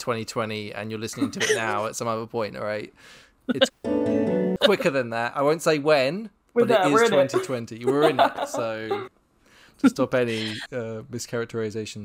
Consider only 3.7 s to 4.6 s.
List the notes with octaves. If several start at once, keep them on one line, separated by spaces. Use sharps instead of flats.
A3 B3 C#4 D4
A3 C#4
F#3 B3 D4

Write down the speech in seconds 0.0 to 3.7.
2020, and you're listening to it now at some other point. All right. It's